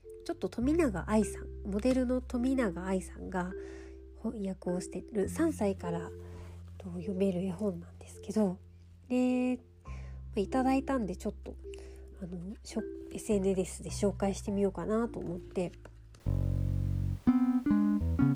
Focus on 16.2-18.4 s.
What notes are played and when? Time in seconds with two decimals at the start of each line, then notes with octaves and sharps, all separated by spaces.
16.26 F#1
17.27 B3 C4
17.66 G#3 D4
18.01 E2
18.19 C#3 B3 C#4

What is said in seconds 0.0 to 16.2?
ちょっと富永愛さんモデルの富永愛さんが 翻訳をしてる3歳から 読める絵本なんですけどでいただいたんでちょっとあの SNS で紹介してみようかなと思って